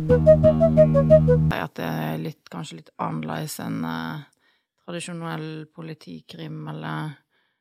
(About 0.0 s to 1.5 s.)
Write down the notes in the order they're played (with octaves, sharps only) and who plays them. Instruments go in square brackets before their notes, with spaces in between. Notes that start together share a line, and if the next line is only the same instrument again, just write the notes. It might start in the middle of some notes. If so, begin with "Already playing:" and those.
Already playing: [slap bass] D#3
[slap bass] D#2 [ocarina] B4
[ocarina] D#5
[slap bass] D#2 [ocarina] D#5
[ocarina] E5
[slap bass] D#3 [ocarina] D#5
[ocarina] C#5
[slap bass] D#2 [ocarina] D#5
[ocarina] B4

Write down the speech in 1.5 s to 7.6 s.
at det er litt, kanskje litt annerledes enn uh, tradisjonell politikrim, eller